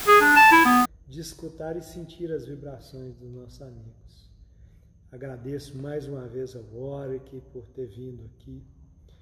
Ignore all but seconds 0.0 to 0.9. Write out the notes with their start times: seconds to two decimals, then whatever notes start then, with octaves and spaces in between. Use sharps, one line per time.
0.08 G#4
0.21 D4
0.36 A5
0.52 E4
0.65 B3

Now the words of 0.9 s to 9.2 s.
de escutar e sentir as vibrações dos nossos amigos. Agradeço mais uma vez ao Warwick por ter vindo aqui,